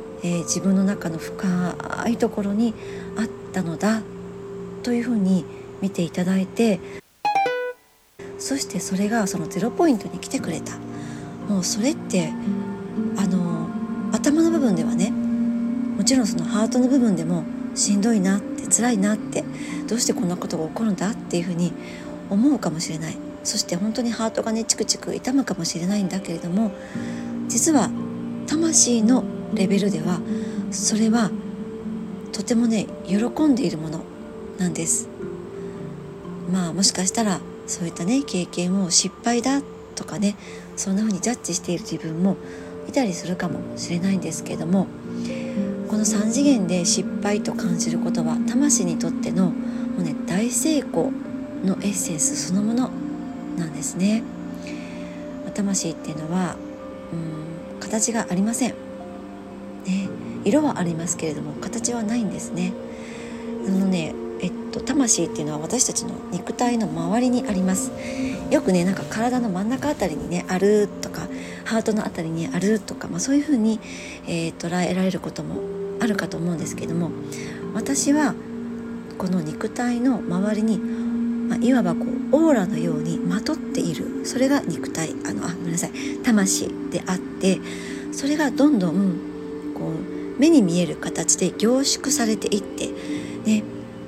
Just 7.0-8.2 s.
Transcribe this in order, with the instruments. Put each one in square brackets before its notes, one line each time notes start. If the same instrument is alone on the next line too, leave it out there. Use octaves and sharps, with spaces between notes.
[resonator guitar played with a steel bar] G#5
G5
B4